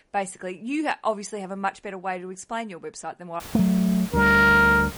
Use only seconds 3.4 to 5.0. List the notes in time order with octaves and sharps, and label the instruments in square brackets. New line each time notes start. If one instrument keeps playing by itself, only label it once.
[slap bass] F#3 A3
[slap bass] D2 G3 [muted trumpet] A#4